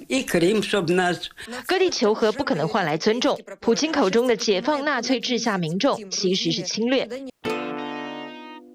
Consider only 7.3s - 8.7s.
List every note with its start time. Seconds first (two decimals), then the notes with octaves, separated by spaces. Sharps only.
7.45 D3 F3 B3 D4 F4 A4 D#6
7.79 D#4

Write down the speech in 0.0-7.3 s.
各地求和不可能换来尊重。普京口中的解放纳粹治下民众，其实是侵略。